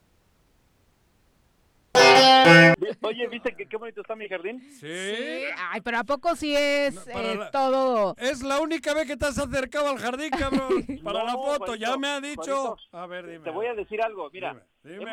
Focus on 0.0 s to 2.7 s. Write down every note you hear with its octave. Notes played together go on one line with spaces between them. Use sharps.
C3 B3
C4
E3